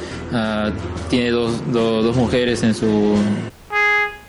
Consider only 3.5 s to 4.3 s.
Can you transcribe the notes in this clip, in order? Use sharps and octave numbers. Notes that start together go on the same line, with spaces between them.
G#4